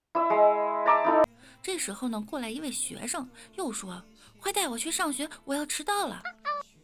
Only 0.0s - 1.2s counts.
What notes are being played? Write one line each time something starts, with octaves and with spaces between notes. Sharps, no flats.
E4 E6
G#3
A5 A#5 D6 E6
D#4 E4 A4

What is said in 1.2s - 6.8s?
这时候呢，过来一位学生，又说快带我去上学，我要迟到了。